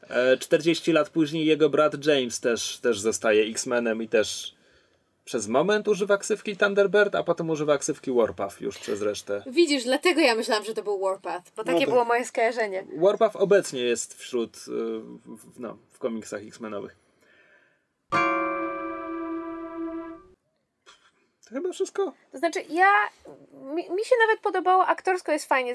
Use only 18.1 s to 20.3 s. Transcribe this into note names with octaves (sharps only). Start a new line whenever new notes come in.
F#3 E4 F4 C#5 D6 G6 D7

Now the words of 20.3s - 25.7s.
To chyba wszystko. To znaczy, ja. Mi, mi się nawet podobało, aktorsko jest fajnie.